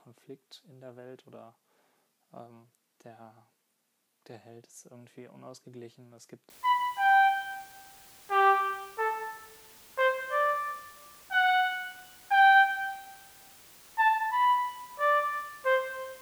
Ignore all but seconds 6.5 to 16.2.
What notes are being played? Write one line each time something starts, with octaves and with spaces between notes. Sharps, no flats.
B5
G5
G4
A4
C5
D5
F#5
G5
A5
B5
D5
C5